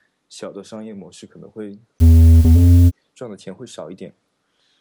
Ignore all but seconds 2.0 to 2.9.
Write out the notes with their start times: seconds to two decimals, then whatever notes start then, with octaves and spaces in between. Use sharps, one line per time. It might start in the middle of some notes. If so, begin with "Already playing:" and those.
Already playing: E2
2.44 E2
2.55 F2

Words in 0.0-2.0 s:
小的商业模式可能会